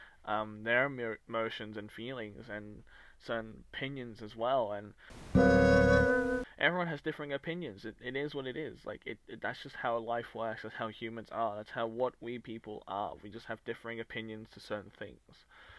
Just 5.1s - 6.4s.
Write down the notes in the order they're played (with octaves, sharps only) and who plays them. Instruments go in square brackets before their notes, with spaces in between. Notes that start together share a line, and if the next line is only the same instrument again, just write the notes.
[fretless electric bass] D1 F#3 G3 [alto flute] B3 [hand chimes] C4 A#4 F5 [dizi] C#5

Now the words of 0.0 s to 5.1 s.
um, their emotions and feelings and certain opinions as well. And